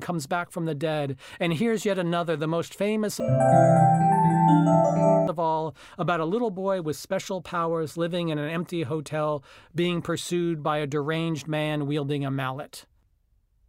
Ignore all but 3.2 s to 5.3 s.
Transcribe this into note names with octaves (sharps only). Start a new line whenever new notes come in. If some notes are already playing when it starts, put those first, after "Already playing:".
Already playing: A#3 C5 D5 E5
C3
G5
F5
E3 E5
F5
E3 G5
G5
G3
A5
E3
G5
D4 F5
E5
E3
D5
G3
E5